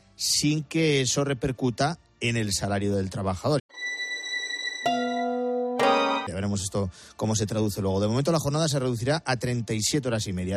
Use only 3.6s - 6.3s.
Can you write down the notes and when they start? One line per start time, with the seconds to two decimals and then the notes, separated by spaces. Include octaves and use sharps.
3.76 B6
4.86 B3 F5
5.79 G#3 A#3 C#4 G5 B5 D#6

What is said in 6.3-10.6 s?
Ya veremos esto cómo se traduce luego. De momento la jornada se reducirá a 37 horas y media.